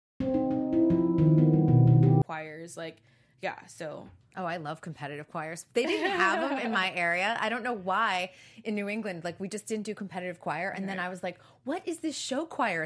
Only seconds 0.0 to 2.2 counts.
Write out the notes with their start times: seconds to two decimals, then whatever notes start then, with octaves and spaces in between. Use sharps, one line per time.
0.20 C4
0.34 D#4
0.51 D#4
0.73 E4
0.90 F3
1.18 D#3
1.38 B3
1.53 G3
1.68 B2
1.87 D#3
2.03 G4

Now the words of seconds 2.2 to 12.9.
choirs. Like, yeah, so Oh, I love competitive choirs. They didn't have them in my area. I don't know why in New England, like we just didn't do competitive choir. And then I was like, what is this show choir